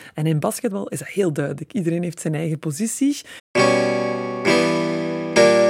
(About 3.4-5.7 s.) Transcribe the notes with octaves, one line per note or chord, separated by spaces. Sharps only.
B2 G3 C#4 D5
G2 E3 G3 B3
A#2 G3 A#3 D4 A#4 D5